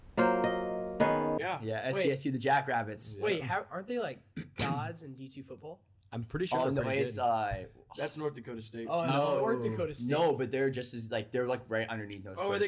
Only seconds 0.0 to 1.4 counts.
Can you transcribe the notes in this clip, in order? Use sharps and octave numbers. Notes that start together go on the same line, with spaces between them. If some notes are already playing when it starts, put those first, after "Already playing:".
F#3 A#3 F4 C5
D#5
D#3 B3 C#4 G#4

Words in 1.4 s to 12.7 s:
Yeah. Yeah, Wait. SDSU, the Jackrabbits. Wait, how, aren't they like gods in D two football? I'm pretty sure Oh no, pretty it's uh, That's North Dakota State. Oh, no, North Dakota State. No, but they're just as like they're like right underneath North oh, Dakota are they